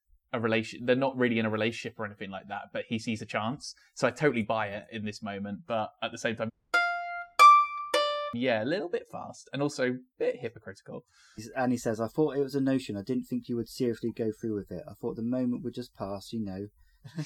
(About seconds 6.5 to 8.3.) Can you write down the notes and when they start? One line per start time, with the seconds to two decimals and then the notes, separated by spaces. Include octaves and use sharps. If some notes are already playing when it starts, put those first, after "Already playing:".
6.74 F5
7.39 D6
7.94 D5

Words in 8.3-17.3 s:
yeah a little bit fast and also a bit hypocritical And he says, I thought it was a notion. I didn't think you would seriously go through with it. I thought the moment would just pass, you know.